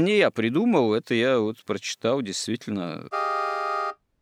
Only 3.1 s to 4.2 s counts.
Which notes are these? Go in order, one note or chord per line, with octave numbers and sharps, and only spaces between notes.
G4 G#4 D#5 F5